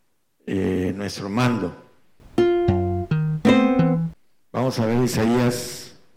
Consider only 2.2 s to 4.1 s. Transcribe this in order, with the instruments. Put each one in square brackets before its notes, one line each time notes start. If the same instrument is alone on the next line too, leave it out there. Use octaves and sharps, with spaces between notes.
[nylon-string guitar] F4
[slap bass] F#2
D#3
[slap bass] A3 [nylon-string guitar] B3 C4 C5
[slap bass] E3